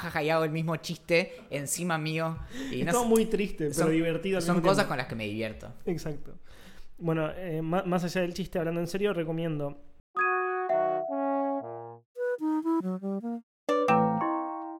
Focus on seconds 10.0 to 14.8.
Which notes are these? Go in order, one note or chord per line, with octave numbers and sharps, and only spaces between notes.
F#4 D#6 G#6 D#7
D#3 F#3 F#4 E5 F#5
C#4
A#2
B4
D#4
E4
F#3
G3
A#3
D4 B4 C#5 D5
A2 E3 A3 C4 F5 G5 A#5 D6
E4 D#5 C6 C#6